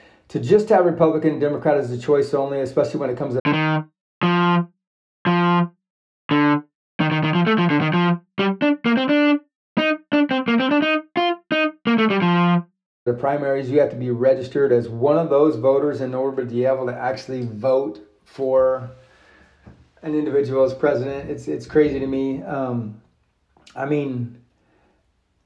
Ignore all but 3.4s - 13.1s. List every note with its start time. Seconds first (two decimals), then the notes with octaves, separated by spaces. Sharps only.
3.46 D3
3.53 D#3
4.23 F3
5.27 F3
6.31 D3
7.00 D#3
7.12 D#3
7.24 D#3
7.35 F3
7.47 A3
7.58 F3
7.70 D3
7.81 D#3
7.94 F3
8.39 G3
8.62 D4
8.86 A#3
8.97 C4
9.09 D4
9.78 D#4
10.13 D4
10.31 C4
10.48 A#3
10.60 C4
10.71 D4
10.82 D#4
11.17 F4
11.52 D#4
11.87 A#3
11.98 A3
12.10 G3
12.22 F3